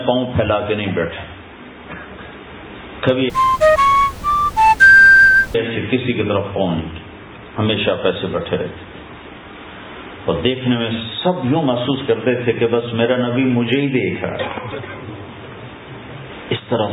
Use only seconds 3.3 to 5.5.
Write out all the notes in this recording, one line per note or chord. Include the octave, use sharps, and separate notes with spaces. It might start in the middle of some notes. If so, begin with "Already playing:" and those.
C6
D#5
C#6
D6
A5
G6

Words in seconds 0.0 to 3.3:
پاؤں پھیلا کے نہیں بیٹھے، کبھی